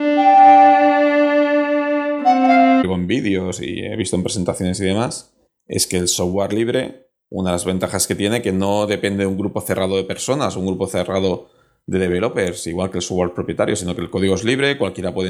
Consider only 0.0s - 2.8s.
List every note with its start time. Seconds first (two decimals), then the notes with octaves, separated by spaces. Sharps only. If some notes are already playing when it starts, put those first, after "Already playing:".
Already playing: D4
0.17 G5
0.39 D4
2.24 C4 F#5
2.43 F#5
2.47 F5